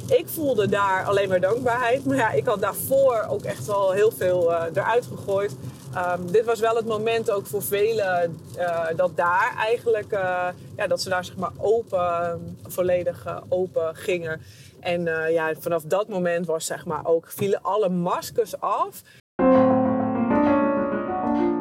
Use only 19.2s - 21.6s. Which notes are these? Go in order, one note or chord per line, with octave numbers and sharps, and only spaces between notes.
F#3 C4
A2
A2
A2
A2
A#3
G#3 D4
C#4
G#3
G#3
G#3
F#4
A#3 D4
F3